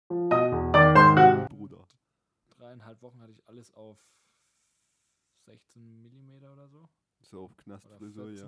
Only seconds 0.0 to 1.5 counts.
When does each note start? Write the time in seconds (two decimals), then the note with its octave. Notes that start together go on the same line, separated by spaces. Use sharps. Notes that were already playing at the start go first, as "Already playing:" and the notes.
0.10 F3
0.31 B2 D#5 D#6
0.52 E2
0.74 D#3 D5 D6
0.95 G#2 C5 C6
1.17 C3 F#4 F#5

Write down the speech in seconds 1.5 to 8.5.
Bruder. dreieinhalb Wochen hatte ich alles auf 16 Millimeter oder so. So auf Knastfrisur, 14.